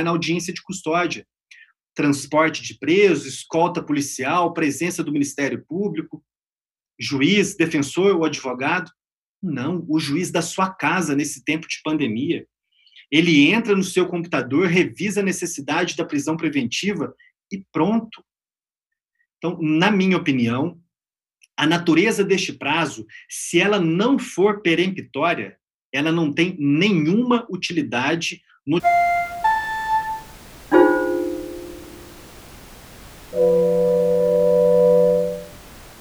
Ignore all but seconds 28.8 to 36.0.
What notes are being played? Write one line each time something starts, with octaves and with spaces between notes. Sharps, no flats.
F5
A5
D4 D#4 F4 G#4 C5
F3 B4 D5